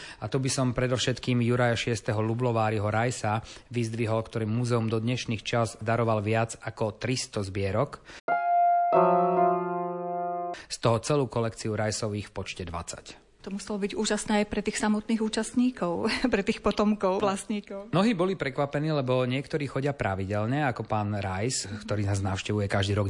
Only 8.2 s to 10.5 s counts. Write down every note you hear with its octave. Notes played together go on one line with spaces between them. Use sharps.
F5 G#5
F3 F#3 E5
F4